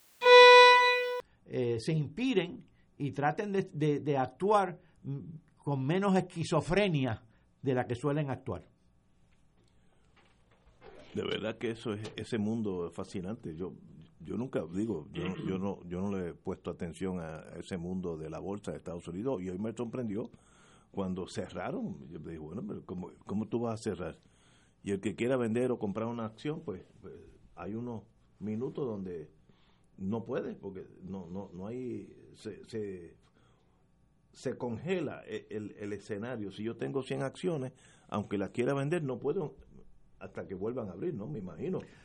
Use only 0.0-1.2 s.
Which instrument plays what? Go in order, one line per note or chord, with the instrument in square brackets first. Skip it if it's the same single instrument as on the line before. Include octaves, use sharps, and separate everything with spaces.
[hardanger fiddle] B4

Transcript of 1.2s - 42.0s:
eh, se inspiren y traten de, actuar mm, con menos esquizofrenia de la que suelen actuar. De verdad que eso es ese mundo fascinante. Yo yo nunca digo, yo, yo no yo no le he puesto atención a ese mundo de la bolsa de Estados Unidos y hoy me sorprendió cuando cerraron. Yo me dije, bueno, pero ¿cómo, ¿cómo tú vas a cerrar? Y el que quiera vender o comprar una acción, pues, pues hay unos minutos donde no puede porque no no no hay se, se, congela e, el, el, escenario. Si yo tengo 100 acciones aunque las quiera vender no puedo hasta que vuelvan a abrir no me imagino.